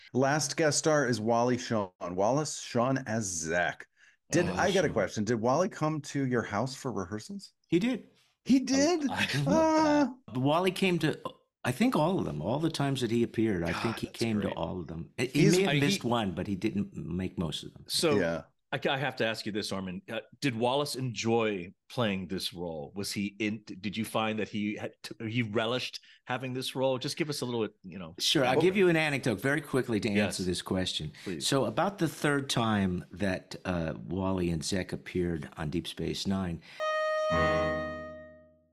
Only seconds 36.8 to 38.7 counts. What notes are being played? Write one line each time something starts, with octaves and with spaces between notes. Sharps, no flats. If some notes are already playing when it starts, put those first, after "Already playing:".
Already playing: D#5
E2 D#3 G#3 B3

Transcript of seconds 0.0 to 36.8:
Last guest star is Wally Shawn. Wallace Shawn as Zek. Did oh, I got a question? Did Wally come to your house for rehearsals? He did. He did. uh, Wally came to I think all of them, all the times that he appeared, God, I think he came great. to all of them. He He's, may have missed he, one, but he didn't make most of them. So yeah. I, I have to ask you this, Armin. Uh, did Wallace enjoy playing this role? Was he in? Did you find that he had he relished having this role? Just give us a little, you know. Sure, I'll give you an anecdote very quickly to answer yes. this question. Please. So, about the third time that uh, Wally and Zek appeared on Deep Space Nine,